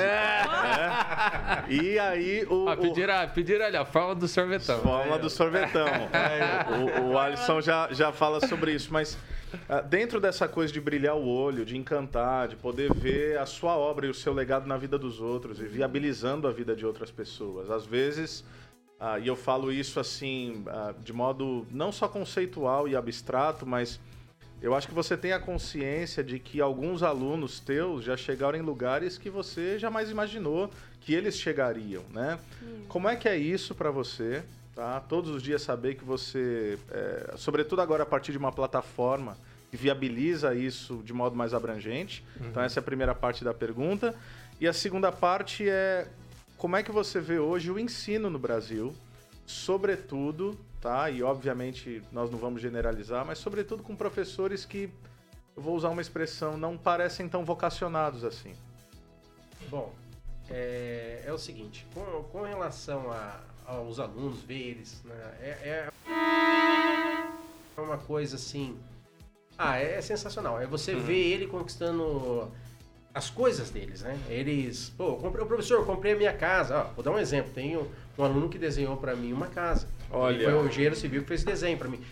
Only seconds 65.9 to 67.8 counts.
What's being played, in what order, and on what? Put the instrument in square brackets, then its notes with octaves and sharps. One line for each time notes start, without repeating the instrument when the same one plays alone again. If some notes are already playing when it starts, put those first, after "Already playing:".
[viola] D#4 E4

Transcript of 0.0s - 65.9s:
né? E aí o. O- pediram, pediram ali, a forma do sorvetão. Fórmula do sorvetão. o, o Alisson já, já fala sobre isso, mas ah, dentro dessa coisa de brilhar o olho, de encantar, de poder ver a sua obra e o seu legado na vida dos outros e viabilizando a vida de outras pessoas. Às vezes, ah, e eu falo isso assim, ah, de modo não só conceitual e abstrato, mas eu acho que você tem a consciência de que alguns alunos teus já chegaram em lugares que você jamais imaginou que eles chegariam, né? Como é que é isso para você, tá? Todos os dias saber que você, é, sobretudo agora a partir de uma plataforma que viabiliza isso de modo mais abrangente. Então essa é a primeira parte da pergunta. E a segunda parte é como é que você vê hoje o ensino no Brasil, sobretudo, tá? E obviamente nós não vamos generalizar, mas sobretudo com professores que, eu vou usar uma expressão, não parecem tão vocacionados assim. Bom, é, é o seguinte, com, com relação a- aos alunos, ver eles, né, é, é